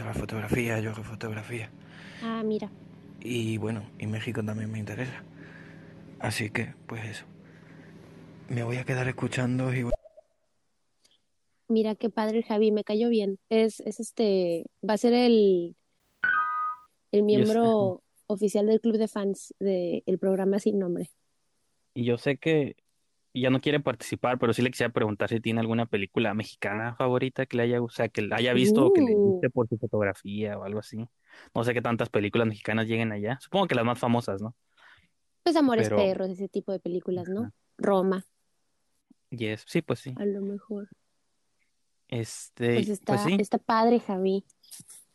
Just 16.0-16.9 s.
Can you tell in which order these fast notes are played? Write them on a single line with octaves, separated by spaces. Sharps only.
F#6 G6 D#6 B5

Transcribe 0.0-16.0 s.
la fotografía, yo hago fotografía Ah, mira. Y bueno, y México también me interesa. Así que, pues eso. Me voy a quedar escuchando y Mira qué padre Javi, me cayó bien. Es, es este, va a ser el,